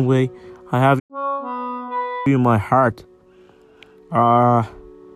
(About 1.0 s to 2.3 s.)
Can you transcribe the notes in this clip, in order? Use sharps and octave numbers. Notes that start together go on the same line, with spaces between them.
C#4
B3
B4